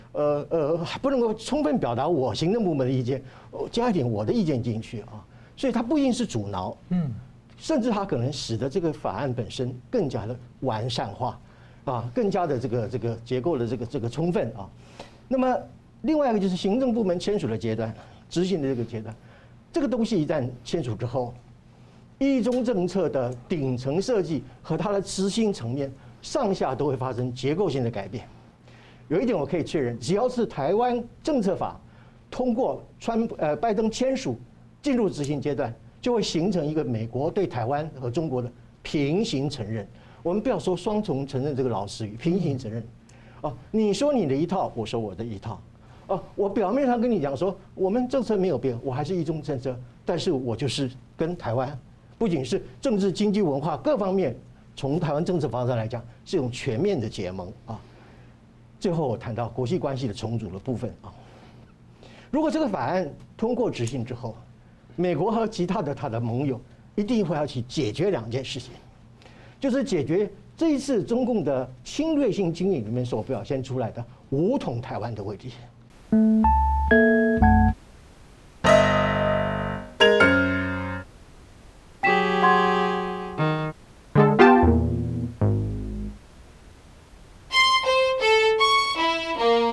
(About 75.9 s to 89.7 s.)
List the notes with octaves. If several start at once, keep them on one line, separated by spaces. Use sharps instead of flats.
A3
C#2 A5
A#3 A4 E5 G#6
A1 F2 A3 F#5 A5 G#6
G1 D#5 E5
G#3 A#4 G#6 F7
F#2 C5 F6 C#7
F#3 G4 G#4 G5 B6 E7
F#5 C6 G#6
D#3
D3 G#3 A4
B3 F4 G4 G5 A5
E2 A#2
G#1
C6
C5
A4
C#6
E4
A#3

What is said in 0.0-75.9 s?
呃呃还不能够充分表达我行政部门的意见，加一点我的意见进去啊。所以它不一定是阻挠，嗯，甚至它可能使得这个法案本身更加的完善化，啊，更加的这个这个结构的这个这个充分啊。那么另外一个就是行政部门签署的阶段，执行的这个阶段，这个东西一旦签署之后，一中政策的顶层设计和它的执行层面上下都会发生结构性的改变。有一点我可以确认，只要是台湾政策法通过川呃拜登签署。进入执行阶段，就会形成一个美国对台湾和中国的平行承认。我们不要说双重承认这个老词语，平行承认。啊，你说你的一套，我说我的一套。啊，我表面上跟你讲说我们政策没有变，我还是一中政策，但是我就是跟台湾，不仅是政治、经济、文化各方面，从台湾政策方向来讲，是一种全面的结盟啊。最后我谈到国际关系的重组的部分啊，如果这个法案通过执行之后，美国和其他的他的盟友一定会要去解决两件事情，就是解决这一次中共的侵略性经营里面所表现出来的武统台湾的问题。